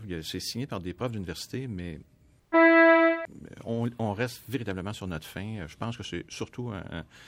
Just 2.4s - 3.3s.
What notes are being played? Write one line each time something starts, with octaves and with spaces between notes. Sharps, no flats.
E4